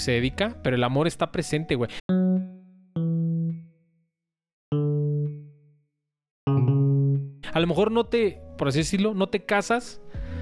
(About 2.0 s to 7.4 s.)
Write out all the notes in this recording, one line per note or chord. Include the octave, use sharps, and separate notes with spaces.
F#3
E3
D3
C#3
B2
C#3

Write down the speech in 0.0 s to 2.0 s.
que se dedica, pero el amor está presente, güey.